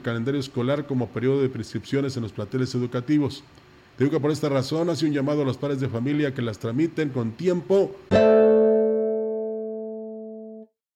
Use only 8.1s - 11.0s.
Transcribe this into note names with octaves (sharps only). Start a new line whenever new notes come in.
A3 A4 C5 D5 E5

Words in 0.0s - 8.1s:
calendario escolar como periodo de prescripciones en los planteles educativos. Digo que por esta razón hace un llamado a los padres de familia que las tramiten con tiempo